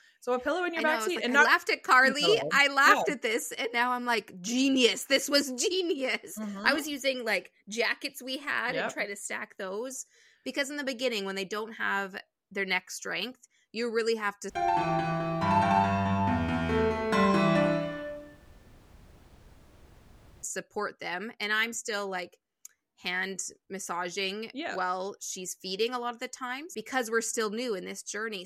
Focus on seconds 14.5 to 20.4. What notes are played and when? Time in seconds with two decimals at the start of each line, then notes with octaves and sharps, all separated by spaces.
14.55 F4 G5
14.68 A5
14.77 E3 G5
14.99 E3
15.20 E3
15.41 G2 B5
15.51 A5
15.61 G2 G5
15.71 A5
15.84 G2
16.05 G2
16.27 E2
16.48 E2
16.69 A3
16.91 A3
17.12 G3 C6
17.34 E3
17.55 D4 D5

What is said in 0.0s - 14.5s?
So a pillow in your I know, back seat like, and I not laughed at Karlee. I laughed Yeah. at this, and now I'm like, genius. This was genius. Mhm. I was using like jackets we had Yep. and try to stack those because in the beginning, when they don't have their neck strength, you really have to